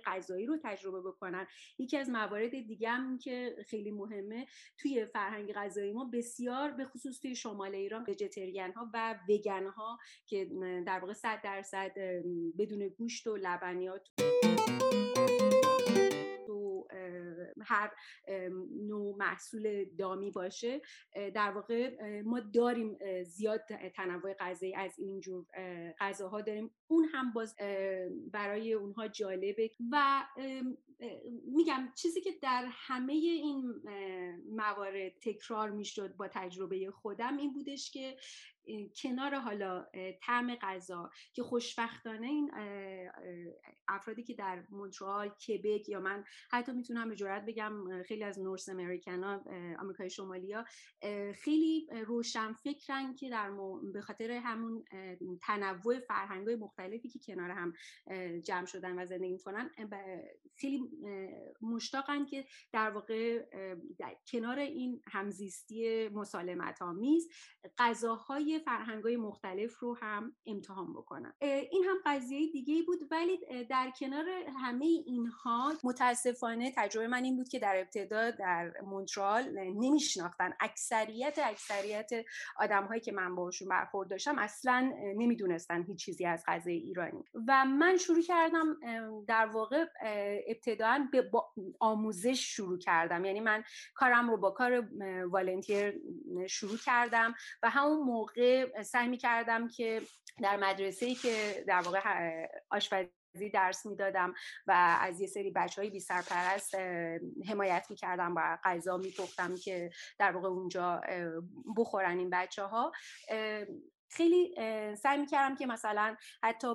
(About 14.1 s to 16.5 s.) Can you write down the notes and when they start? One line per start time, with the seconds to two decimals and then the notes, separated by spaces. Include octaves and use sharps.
14.18 D3 B4
14.42 F3 A3 A#4
14.57 A4
14.67 B2 A#4
14.80 C5
14.91 G#3 B4
15.15 B2 C5
15.27 B4
15.39 G#3 C5
15.51 C5
15.62 D3 C5
15.79 B4
15.86 G3 A#3
15.95 G4
16.11 D3 G4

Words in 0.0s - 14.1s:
غذایی رو تجربه بکنن. یکی از موارد دیگه هم که خیلی مهمه توی فرهنگ غذایی ما بسیار به خصوص توی شمال ایران وجتریان ها و وگن ها که در واقع 100 درصد بدون گوشت و لبنیات